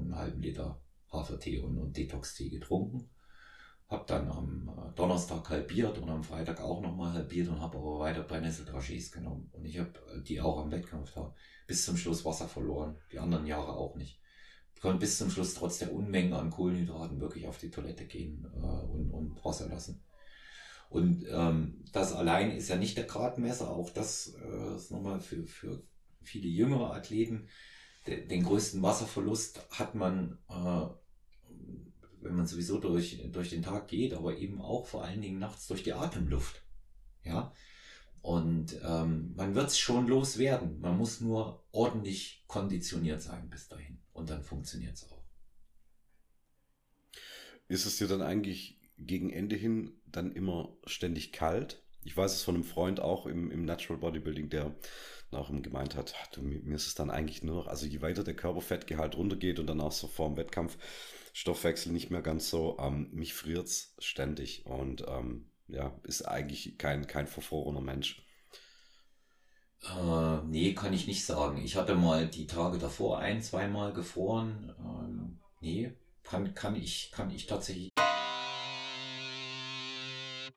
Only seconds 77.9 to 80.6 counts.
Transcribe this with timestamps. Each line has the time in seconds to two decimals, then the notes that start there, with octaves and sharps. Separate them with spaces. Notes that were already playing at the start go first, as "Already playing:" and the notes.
77.97 C3 D#5 F5 F#5 B5 C6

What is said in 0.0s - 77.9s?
einen halben Liter Hafertee und, und Detox-Tee getrunken. Hab dann am äh, Donnerstag halbiert und am Freitag auch nochmal halbiert und habe aber weiter Brennnesseltrachés genommen. Und ich habe äh, die auch am Wettkampf da bis zum Schluss Wasser verloren. Die anderen Jahre auch nicht konnte bis zum Schluss trotz der Unmengen an Kohlenhydraten wirklich auf die Toilette gehen äh, und, und Wasser lassen. Und ähm, das allein ist ja nicht der Gradmesser, auch das äh, ist nochmal für, für viele jüngere Athleten. De, den größten Wasserverlust hat man, äh, wenn man sowieso durch, durch den Tag geht, aber eben auch vor allen Dingen nachts durch die Atemluft. Ja, und ähm, man wird es schon loswerden. Man muss nur ordentlich konditioniert sein bis dahin. Und dann funktioniert es auch. Ist es dir dann eigentlich gegen Ende hin dann immer ständig kalt? Ich weiß es von einem Freund auch im, im Natural Bodybuilding, der auch gemeint hat, du, mir ist es dann eigentlich nur noch, also je weiter der Körperfettgehalt runtergeht und dann auch so vor dem Wettkampf Stoffwechsel nicht mehr ganz so, ähm, mich friert's ständig und ähm, ja, ist eigentlich kein, kein verfrorener Mensch. Äh, nee, kann ich nicht sagen. Ich hatte mal die Tage davor ein, zweimal gefroren. Ähm, nee, kann, kann ich, kann ich tatsächlich